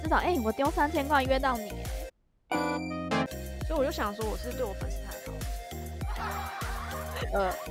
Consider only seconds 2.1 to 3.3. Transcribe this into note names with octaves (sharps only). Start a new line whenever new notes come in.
F2 D4 D#4 B4 F#5 D7
D#5
D#3 A3 C4 C5 D5 G#5